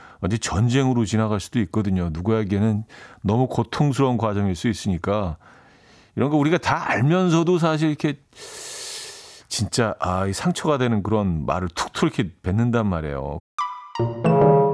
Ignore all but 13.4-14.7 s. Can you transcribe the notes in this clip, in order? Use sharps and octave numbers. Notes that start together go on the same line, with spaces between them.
B5 D6
A#2 A#5
C#3 E3 A3 E7
D#3 G3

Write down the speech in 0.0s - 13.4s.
어디 전쟁으로 지나갈 수도 있거든요. 누구에게는 너무 고통스러운 과정일 수 있으니까 이런 거 우리가 다 알면서도 사실 이렇게 진짜 아, 이 상처가 되는 그런 말을 툭툭 이렇게 뱉는단 말이에요.